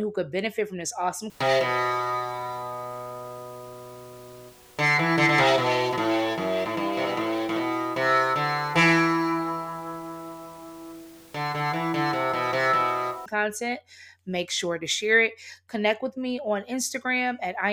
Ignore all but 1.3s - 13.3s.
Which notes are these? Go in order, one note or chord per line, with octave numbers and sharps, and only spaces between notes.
C3
B2
D3
E3
D3
D3
C3
B2
B2
A2
F#2
A2
G2
C3
B2
A2
A2
B2
C3
D3
E3
D3
D3
E3
D3
C3
B2
C3
B2